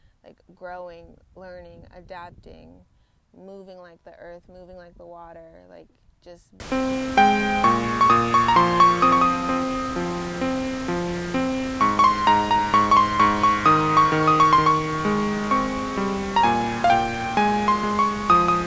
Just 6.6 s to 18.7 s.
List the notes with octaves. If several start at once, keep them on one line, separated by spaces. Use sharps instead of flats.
C4
G#3 G5
A#2 C#6
C#6
A#2 D#6
C#6
A#5
F3 C6
C#6
C4 D#6
C#6
D#6
C4
F3
C4
F3
C4
G#2 C#6
C#6
C6
G#2 A#5
A#5
G#2 C#6
C#6
C6
G#2 C#6
C#6
D#3 D#6
C#6
D#3
D#6
C#6
C6
D#3
C#6
G#3
C4 C#6
G3
A#5
A#2 G#5
F5
A#2 G5
G#3 G#5
C6
G#3
C#6
F3 D#6
D#6